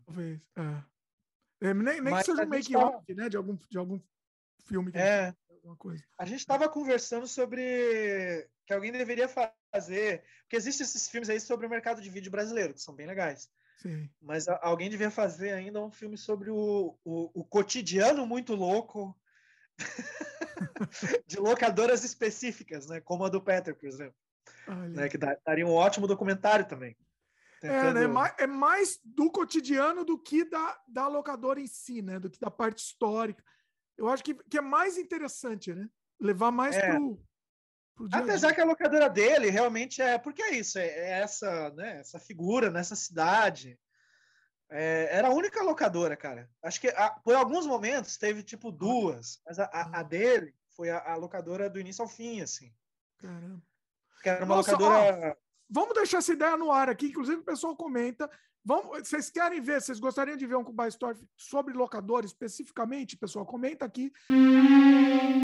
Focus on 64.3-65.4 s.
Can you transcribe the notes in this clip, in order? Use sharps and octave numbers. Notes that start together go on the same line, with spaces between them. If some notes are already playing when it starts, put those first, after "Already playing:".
Already playing: C4
C#4
C4